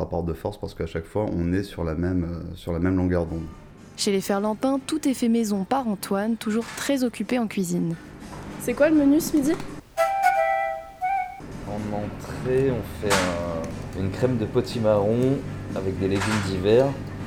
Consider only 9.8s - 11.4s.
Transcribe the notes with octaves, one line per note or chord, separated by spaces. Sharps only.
E5 G5
F#5
E5
F#5
G5
F#5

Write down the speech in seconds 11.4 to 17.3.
En entrée, on fait une crème de potimarron avec des légumes d'hiver.